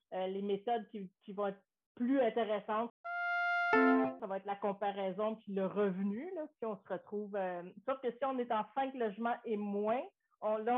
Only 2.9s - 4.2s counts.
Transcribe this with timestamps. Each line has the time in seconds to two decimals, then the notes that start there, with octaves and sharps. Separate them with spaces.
3.06 F5
3.73 C4 F4 A4 E5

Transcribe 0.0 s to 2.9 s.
les méthodes qui, qui, vont être plus intéressante,